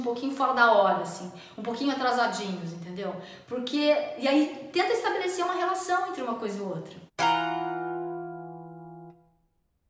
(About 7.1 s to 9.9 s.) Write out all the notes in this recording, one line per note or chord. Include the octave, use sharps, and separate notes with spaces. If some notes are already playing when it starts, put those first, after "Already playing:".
E3 F4 F#5 A#5